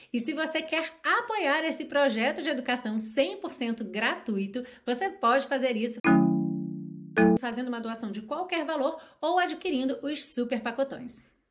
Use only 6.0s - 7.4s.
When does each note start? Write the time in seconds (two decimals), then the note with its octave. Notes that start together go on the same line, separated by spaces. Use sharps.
6.04 D#3 F#3 A3 C#4 E4
7.17 F#3 A3 E4 A4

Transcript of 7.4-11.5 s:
fazendo uma doação de qualquer valor ou adquirindo os super pacotões.